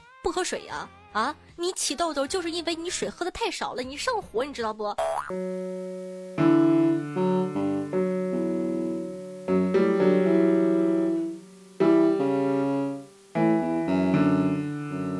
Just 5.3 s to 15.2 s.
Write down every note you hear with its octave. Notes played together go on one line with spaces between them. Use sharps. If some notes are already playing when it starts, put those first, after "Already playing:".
Already playing: F#3
D3 E3
F#3
G2
F#3
E2
F#2 F#3
A2 G3
D3 F#3
E3
E3 G3
C#3
A2 E3
E2
F#2
D3
F#2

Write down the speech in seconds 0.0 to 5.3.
不喝水呀？啊，你起痘痘就是因为你水喝的太少了，你上火，你知道不？”